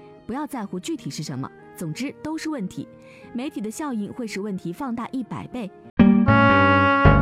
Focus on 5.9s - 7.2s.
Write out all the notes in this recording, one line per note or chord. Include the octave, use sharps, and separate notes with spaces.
G3 A#3
A2 C#4
G2
G1 D2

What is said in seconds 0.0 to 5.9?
不要在乎具体是什么，总之都是问题。媒体的效应会使问题放大一百倍，